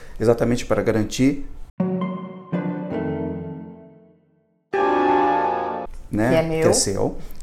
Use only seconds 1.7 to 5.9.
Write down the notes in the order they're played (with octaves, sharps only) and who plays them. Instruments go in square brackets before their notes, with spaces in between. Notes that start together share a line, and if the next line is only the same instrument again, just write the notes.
[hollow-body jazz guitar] F#3
C6
F3 F#3 D4 B4
F2 D#3 G#3 A3
[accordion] F2 A#2 F3 [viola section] D4 F#4 A5 [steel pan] G4 [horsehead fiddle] G#5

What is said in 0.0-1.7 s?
exatamente para garantir